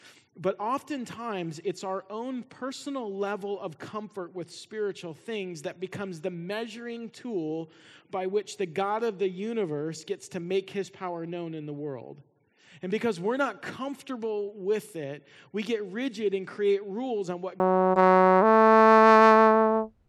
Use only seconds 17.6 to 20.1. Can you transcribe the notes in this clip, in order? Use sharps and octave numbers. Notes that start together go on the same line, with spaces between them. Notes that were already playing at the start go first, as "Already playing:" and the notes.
Already playing: F#3
F#3
A3